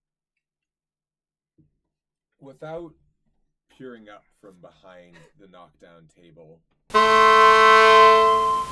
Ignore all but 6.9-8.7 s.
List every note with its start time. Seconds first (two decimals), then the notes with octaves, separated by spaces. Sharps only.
6.95 A3 C6